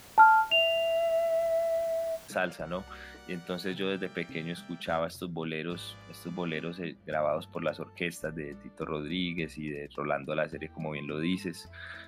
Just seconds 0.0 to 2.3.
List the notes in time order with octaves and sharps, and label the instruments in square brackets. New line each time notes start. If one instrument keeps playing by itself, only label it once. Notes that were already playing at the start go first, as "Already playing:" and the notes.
[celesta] A5 F6
[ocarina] E5 [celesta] F7